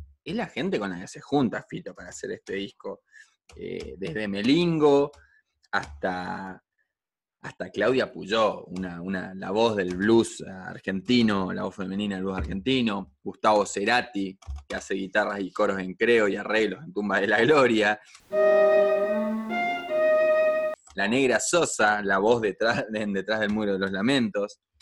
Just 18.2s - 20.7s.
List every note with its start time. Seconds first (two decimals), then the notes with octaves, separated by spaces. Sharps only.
18.33 G3 D#5
19.10 A3
19.51 F5
19.91 D#5